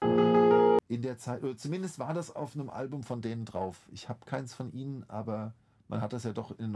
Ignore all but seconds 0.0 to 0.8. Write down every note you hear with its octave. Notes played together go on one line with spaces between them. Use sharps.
A#2 F3 A#3 G#4
G#4
G#4
A#4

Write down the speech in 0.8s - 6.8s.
in der Zeit, oder zumindest war das auf einem Album von denen drauf. Ich habe keins von ihnen, aber man hat das ja doch in den